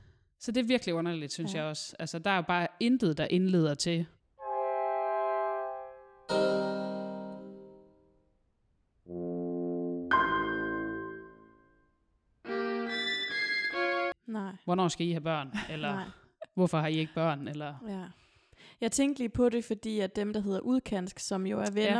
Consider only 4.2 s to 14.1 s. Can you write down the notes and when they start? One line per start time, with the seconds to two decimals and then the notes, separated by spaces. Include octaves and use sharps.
4.41 G4 C5 E5 G#5
6.29 D#3 G3 C4 A#4 D#5
9.08 F2
10.11 A1 C6 G6
12.45 A#3 G4
12.89 A6 B6
13.30 G#6 C7
13.73 F4 C#5